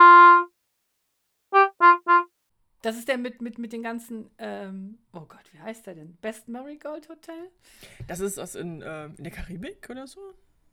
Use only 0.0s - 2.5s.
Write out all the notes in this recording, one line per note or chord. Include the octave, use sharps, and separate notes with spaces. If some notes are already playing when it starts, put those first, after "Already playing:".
Already playing: F4
G4
F4
F4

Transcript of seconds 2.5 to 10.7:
Das ist der mit, mit, mit den ganzen, ähm, oh Gott, wie heißt der denn? Best Marigold Hotel? Das ist was in, äh, in der Karibik oder so?